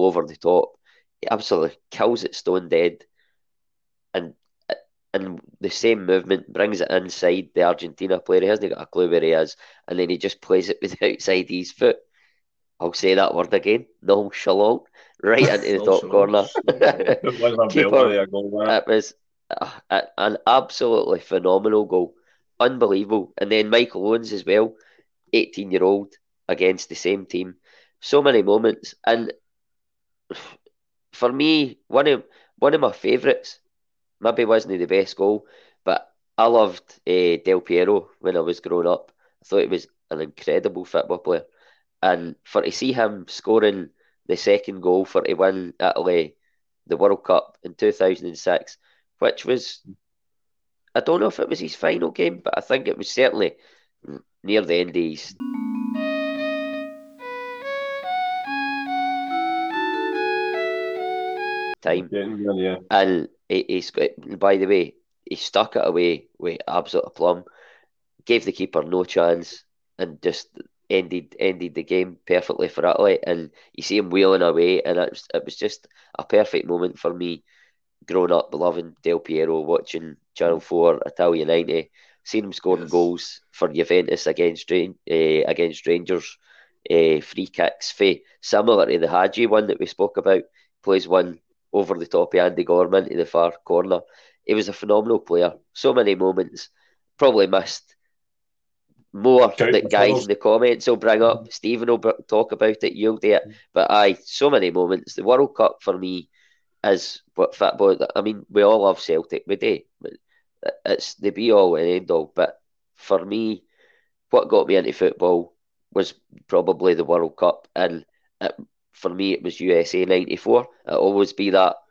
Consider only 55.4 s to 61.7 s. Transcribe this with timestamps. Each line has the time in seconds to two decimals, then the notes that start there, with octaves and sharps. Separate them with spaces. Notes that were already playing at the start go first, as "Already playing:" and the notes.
Already playing: B3 C#4
55.54 A3
55.75 B3
55.96 C#4 D#5
56.38 D#5
57.22 B4
57.64 C#5
58.06 F#5
58.47 C#4 G#5
58.89 F#5
59.31 E4 F#5
59.73 D#4 F#4 A5
59.94 F#4 A4
60.15 F#4 A4 G#5
60.56 E5
60.99 F#5
61.41 G#5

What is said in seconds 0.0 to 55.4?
over the top. He absolutely kills it stone dead. And and the same movement brings it inside the Argentina player. He hasn't got a clue where he is, and then he just plays it with outside his foot. I'll say that word again. Nonchalant, right into the top corner. Keeper, it was uh, an absolutely phenomenal goal, unbelievable. And then Michael Owens as well, eighteen-year-old against the same team. So many moments, and for me, one of one of my favourites. Maybe wasn't the best goal, but I loved uh, Del Piero when I was growing up. I thought he was an incredible football player. And for to see him scoring the second goal for to win Italy the World Cup in 2006, which was, I don't know if it was his final game, but I think it was certainly near the end of his